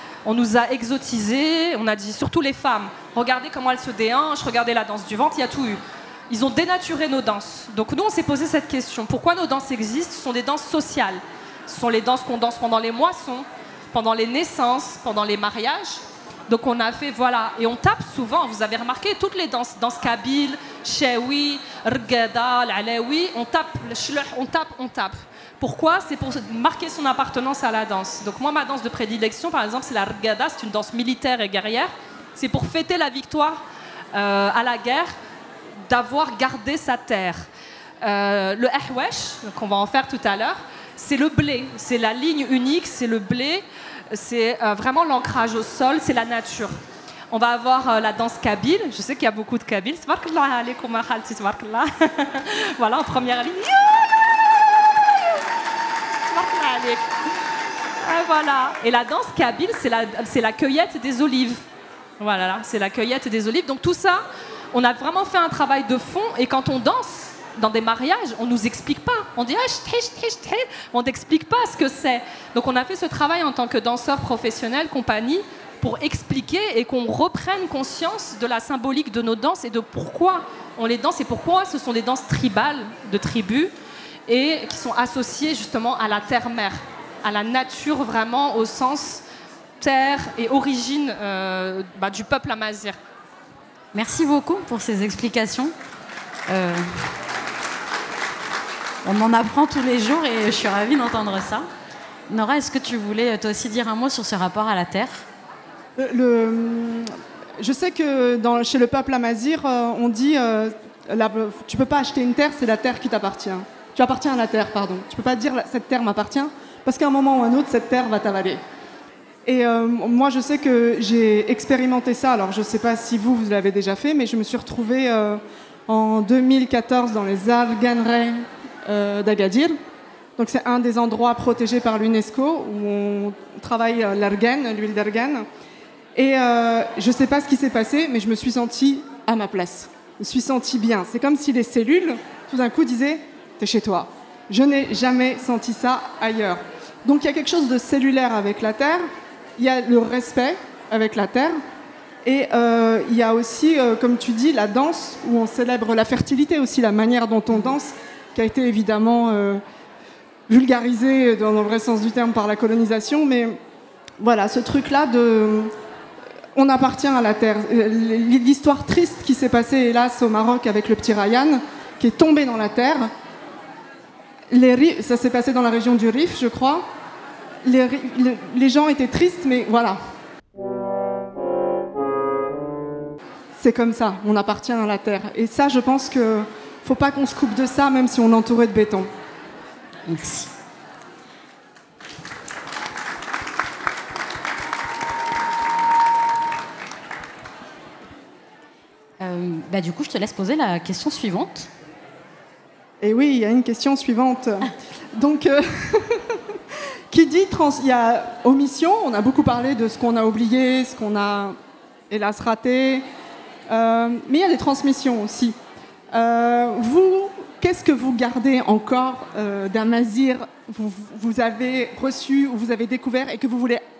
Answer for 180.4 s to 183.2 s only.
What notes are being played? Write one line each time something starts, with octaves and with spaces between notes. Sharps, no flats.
B2 G3
D3 G3 C4 C#4 F4
A2 C#3 C4 G#4
D#2 D3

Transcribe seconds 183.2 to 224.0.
c'est comme ça, on appartient à la terre. Et ça, je pense que faut pas qu'on se coupe de ça, même si on entouré de béton. Merci. Bah, du coup, je te laisse poser la question suivante. Et oui, il y a une question suivante. Donc, euh, qui dit trans, il y a omission. On a beaucoup parlé de ce qu'on a oublié, ce qu'on a hélas raté. Euh, mais il y a des transmissions aussi. Euh, vous, qu'est-ce que vous gardez encore d'un mazir vous, vous avez reçu ou vous avez découvert et que vous voulez